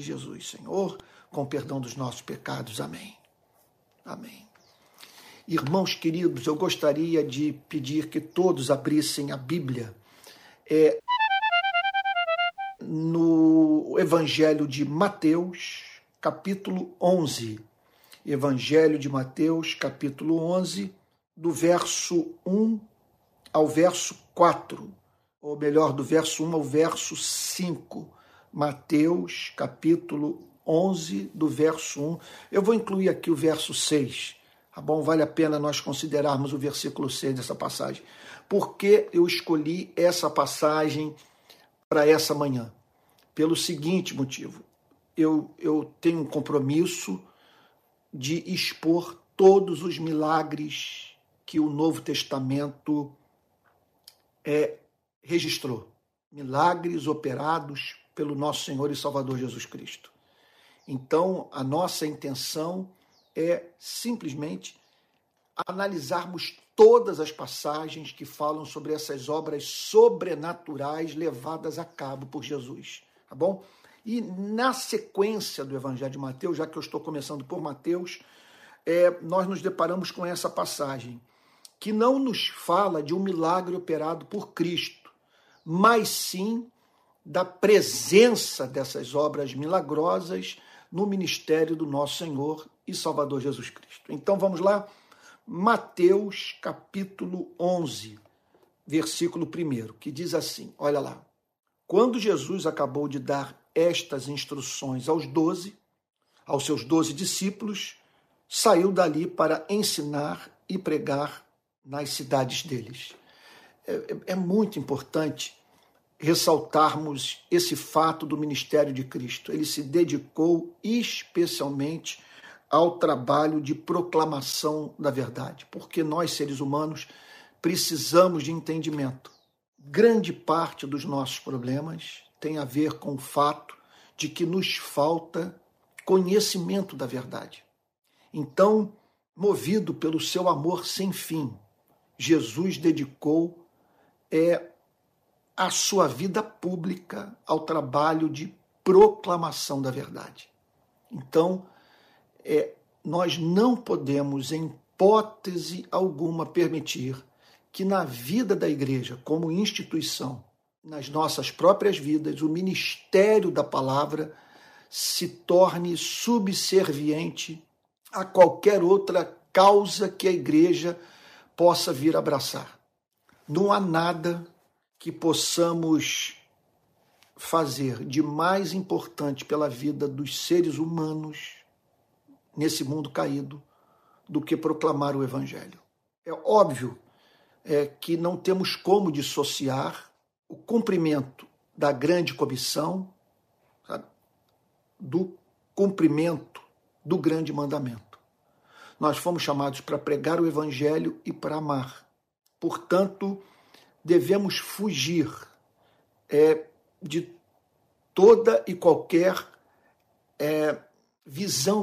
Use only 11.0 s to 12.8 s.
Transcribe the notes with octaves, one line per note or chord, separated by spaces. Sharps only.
B5
A5
G5
A5
F5
G5
F5
G5
G5
G5
F5
E5
F5
G5